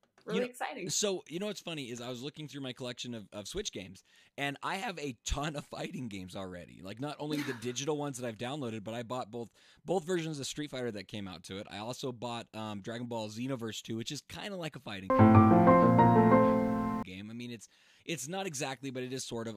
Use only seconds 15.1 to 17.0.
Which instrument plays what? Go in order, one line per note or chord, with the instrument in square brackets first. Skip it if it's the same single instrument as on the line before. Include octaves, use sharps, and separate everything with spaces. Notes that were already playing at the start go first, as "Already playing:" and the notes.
Already playing: [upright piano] C4 C6
A2
A2 D6
F3
C4 C6
A#2
A#2 A#5
A3
C4 C6